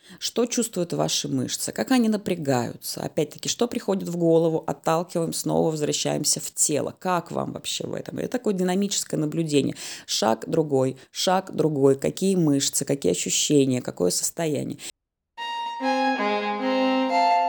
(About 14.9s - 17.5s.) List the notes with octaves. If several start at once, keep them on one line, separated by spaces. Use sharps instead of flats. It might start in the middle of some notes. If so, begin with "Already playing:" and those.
A#5
C4 G#5
G#3
C4 A#5
F5 A5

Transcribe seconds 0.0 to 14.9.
Что чувствуют ваши мышцы? Как они напрягаются? Опять-таки, что приходит в голову? Отталкиваем, снова возвращаемся в тело. Как вам вообще в этом? Это такое динамическое наблюдение. Шаг другой, шаг другой. Какие мышцы, какие ощущения, какое состояние.